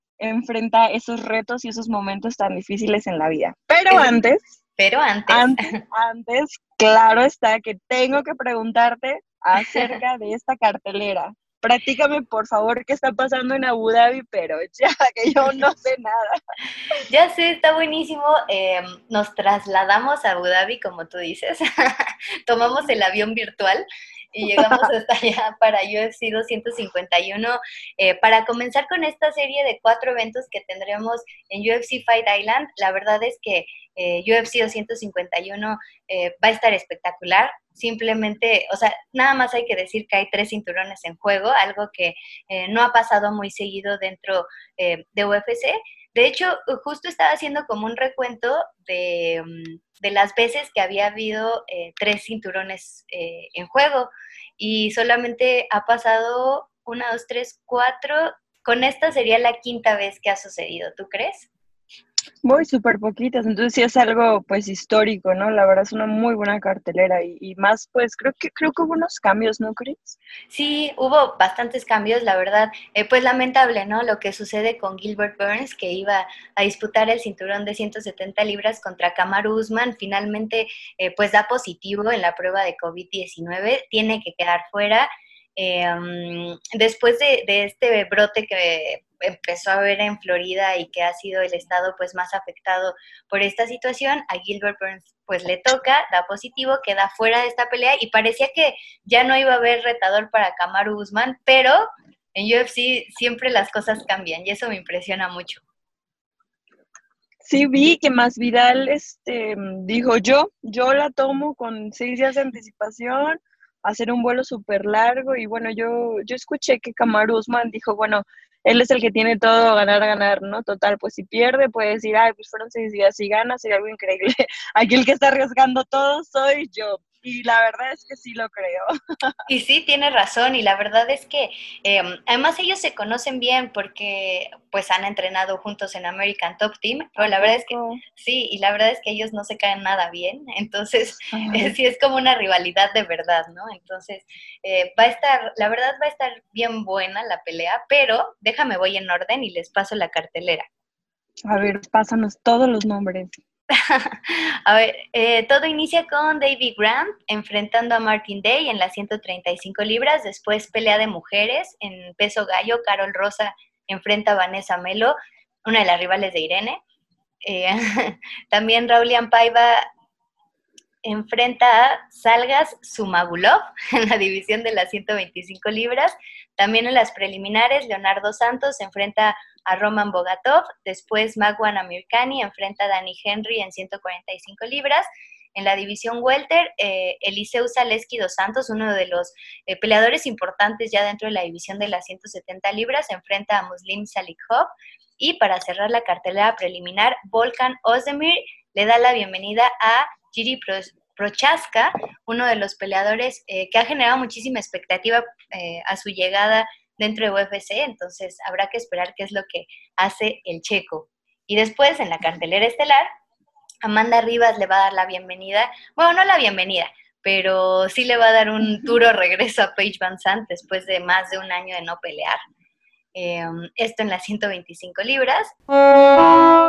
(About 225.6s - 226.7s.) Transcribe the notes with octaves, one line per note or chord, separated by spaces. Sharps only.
C#4
C#4
E4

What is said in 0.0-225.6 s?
enfrenta esos retos y esos momentos tan difíciles en la vida. Pero antes, pero antes, antes, claro está que tengo que preguntarte acerca de esta cartelera. Practícame, por favor, qué está pasando en Abu Dhabi, pero ya que yo no sé nada. Ya sé, está buenísimo. Em, nos trasladamos a Abu Dhabi, como tú dices. Tomamos el avión virtual y llegamos hasta allá para UFC 251 eh, para comenzar con esta serie de cuatro eventos que tendremos en UFC Fight Island. La verdad es que eh, UFC 251 eh, va a estar espectacular. Simplemente, o sea, nada más hay que decir que hay tres cinturones en juego, algo que no ha pasado muy seguido dentro de UFC. De hecho, justo estaba haciendo como un recuento de, mm, las veces que había habido eh, tres cinturones eh, en juego y solamente ha pasado una, dos, tres, cuatro. Con esta sería la quinta vez que ha sucedido, ¿tú crees? Muy súper poquitas, entonces sí es algo pues histórico, ¿no? La verdad es una muy buena cartelera y, más pues creo que creo que hubo unos cambios, ¿no crees? Sí, hubo bastantes cambios, la verdad. Eh, pues lamentable, ¿no? Lo que sucede con Gilbert Burns, que iba a disputar el cinturón de 170 libras contra Kamaru Usman, finalmente eh, pues da positivo en la prueba de COVID-19, tiene que quedar fuera. Em, después de, de este brote que empezó a ver en Florida y que ha sido el estado pues más afectado por esta situación, a Gilbert Burns pues le toca, da positivo, queda fuera de esta pelea y parecía que ya no iba a haber retador para Kamaru Usman, pero en UFC siempre las cosas cambian y eso me impresiona mucho. Sí, vi que más Vidal este, dijo yo, yo la tomo con seis días de anticipación, hacer un vuelo súper largo y bueno, yo, yo escuché que Kamaru Usman dijo, bueno, él es el que tiene todo ganar, ganar, ¿no? Total, pues si pierde, puede decir, ay, pues fueron seis días, si gana, sería algo increíble. Aquí el que está arriesgando todo soy yo. Y la verdad es que sí lo creo. Y sí, tiene razón. Y la verdad es que em, además ellos se conocen bien porque pues han entrenado juntos en American Top Team. Pero la verdad es que sí, y la verdad es que ellos no se caen nada bien. Entonces, sí es como una rivalidad de verdad, ¿no? Entonces, eh, va a estar, la verdad va a estar bien buena la pelea, pero déjame voy en orden y les paso la cartelera. A ver, pásanos todos los nombres. a ver, eh, todo inicia con David Grant enfrentando a Martin Day en las 135 libras, después pelea de mujeres en peso gallo, Carol Rosa enfrenta a Vanessa Melo, una de las rivales de Irene. Eh, también Raulian Paiva enfrenta a Salgas Sumagulov en la división de las 125 libras. También en las preliminares, Leonardo Santos enfrenta a Roman Bogatov, después Magwan Amirkani enfrenta a Danny Henry en 145 libras. En la división welter, eh, Eliseu Zaleski dos Santos, uno de los eh, peleadores importantes ya dentro de la división de las 170 libras, enfrenta a Muslim Salikhov. Y para cerrar la cartelera preliminar, Volkan Ozdemir le da la bienvenida a Giri Prochaska, uno de los peleadores eh, que ha generado muchísima expectativa a su llegada dentro de UFC, entonces habrá que esperar qué es lo que hace el checo. Y después, en la cartelera estelar, Amanda Rivas le va a dar la bienvenida, bueno, no la bienvenida, pero sí le va a dar un duro regreso a Paige Van Sant después de más de un año de no pelear. Em, esto en las 125 libras.